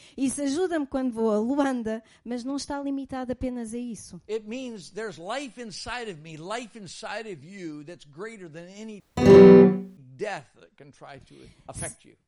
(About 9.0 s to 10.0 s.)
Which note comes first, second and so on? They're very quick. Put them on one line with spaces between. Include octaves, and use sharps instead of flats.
B3 B2 G3 E3 F#3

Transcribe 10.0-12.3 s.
death that can try to affect you.